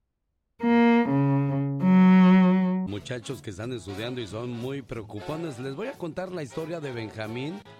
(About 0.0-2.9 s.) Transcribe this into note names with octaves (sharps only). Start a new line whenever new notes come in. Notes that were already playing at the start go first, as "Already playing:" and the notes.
A#3
C#3
F#3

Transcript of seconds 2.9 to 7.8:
muchachos que están estudiando y son muy preocupones. Les voy a contar la historia de Benjamín,